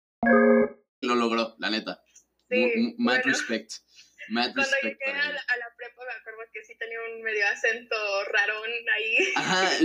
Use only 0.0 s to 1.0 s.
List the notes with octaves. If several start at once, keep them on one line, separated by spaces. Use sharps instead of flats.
A#3 G#4 C5 C#5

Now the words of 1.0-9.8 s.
lo logró, la neta. Sí, Mad bueno. respect. Mad Cuando respect llegué la, a la prepa me acuerdo que sí tenía un medio acento rarón ahí. Ajá,